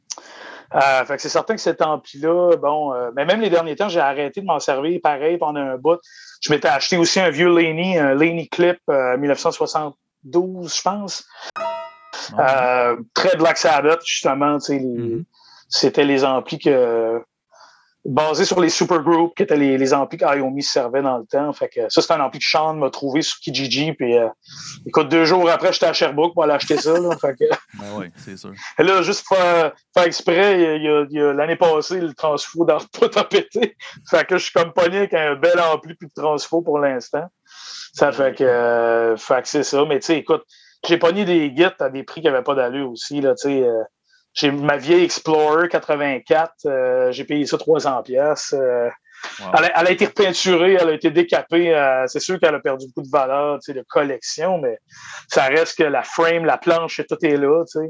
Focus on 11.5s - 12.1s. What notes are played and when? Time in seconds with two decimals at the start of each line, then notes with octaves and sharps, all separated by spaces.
11.56 D#6
11.60 E5
11.64 A#5